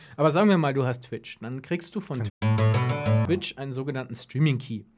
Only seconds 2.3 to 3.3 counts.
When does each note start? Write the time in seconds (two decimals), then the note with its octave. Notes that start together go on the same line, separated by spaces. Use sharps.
2.42 A2
2.58 A2
2.74 B2
2.89 D3
3.06 A2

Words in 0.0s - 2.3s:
Aber sagen wir mal, du hast Twitch. Dann kriegst du von Genau.